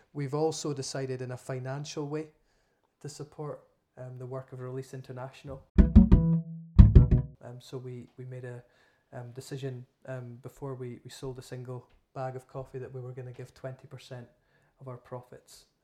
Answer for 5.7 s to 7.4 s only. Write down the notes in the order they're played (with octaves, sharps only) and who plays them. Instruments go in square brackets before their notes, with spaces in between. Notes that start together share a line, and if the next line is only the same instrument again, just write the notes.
[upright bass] E3
F#3
E3
A2
B2
B2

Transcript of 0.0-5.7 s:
We've also decided in a financial way to support um, the work of Release International.